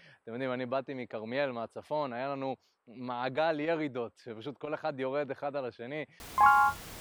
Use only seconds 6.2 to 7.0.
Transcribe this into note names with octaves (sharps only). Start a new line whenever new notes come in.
G#5 C6 C#6 F6